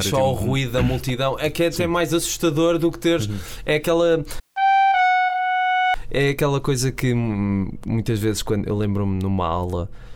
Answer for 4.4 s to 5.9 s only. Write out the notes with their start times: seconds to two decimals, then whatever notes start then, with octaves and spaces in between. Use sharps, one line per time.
4.57 G5
4.94 F#5
5.30 F#5